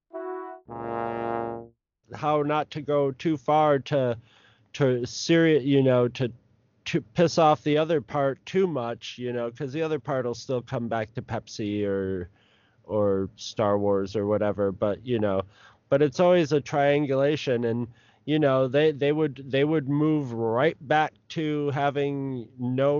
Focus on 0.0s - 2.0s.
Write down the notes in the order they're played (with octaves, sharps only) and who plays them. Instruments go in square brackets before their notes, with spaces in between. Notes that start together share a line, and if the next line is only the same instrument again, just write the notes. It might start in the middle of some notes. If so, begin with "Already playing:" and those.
[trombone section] E4 F#4
C#2 F#2 A#2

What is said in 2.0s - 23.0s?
how not to go too far to to serious, you know, to to piss off the other part too much, you know, because the other part will still come back to Pepsi or or Star Wars or whatever. But you know, but it's always a triangulation and you know they they would they would move right back to having no